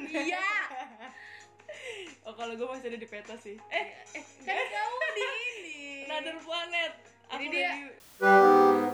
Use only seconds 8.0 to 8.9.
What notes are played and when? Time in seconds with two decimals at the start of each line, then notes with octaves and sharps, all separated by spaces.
8.22 G3 G4 B4
8.40 G#2 B3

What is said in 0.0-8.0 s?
Iya. Oh kalau gue masih ada di peta sih Eh, Eh, kan kamu di ini. Another Planet jadi Aku dia dari,